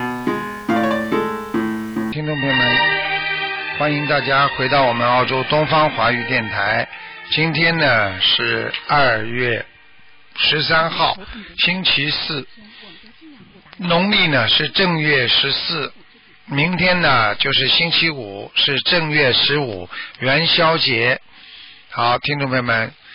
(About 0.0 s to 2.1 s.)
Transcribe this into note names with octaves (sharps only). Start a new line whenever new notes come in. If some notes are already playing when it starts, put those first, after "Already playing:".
Already playing: B2
G#3
A2 F5
D5
C#5
D5
G#3 A4
A2
A2